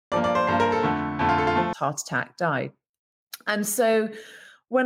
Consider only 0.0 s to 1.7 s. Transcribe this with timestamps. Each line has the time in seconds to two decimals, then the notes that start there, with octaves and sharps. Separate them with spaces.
0.12 G2 F3 A#3 D5
0.24 D5
0.35 C5
0.47 G2 F3 A#3 C5
0.60 A#4
0.72 A4
0.83 F2 D3 A3
1.19 F2 D3 A3
1.29 F4
1.38 A4
1.47 F4
1.55 F3 A3